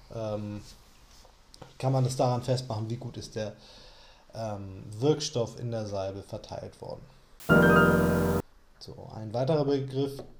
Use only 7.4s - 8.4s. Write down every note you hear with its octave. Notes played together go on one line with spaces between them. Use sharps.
F1 F2 D#3 G3 A#3 F6
G6
D#6
F6